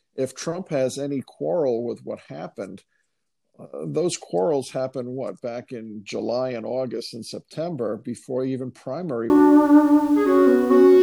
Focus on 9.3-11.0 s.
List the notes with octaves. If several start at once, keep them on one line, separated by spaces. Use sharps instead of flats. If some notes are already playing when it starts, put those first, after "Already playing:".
Already playing: D4 F#4
G#4
C#4 F#4
B3
C#4 F#4